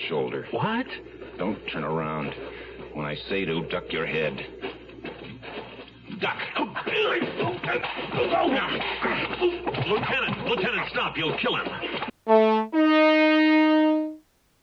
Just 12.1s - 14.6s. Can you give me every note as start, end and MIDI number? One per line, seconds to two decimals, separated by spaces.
12.28 12.60 57
12.75 14.13 63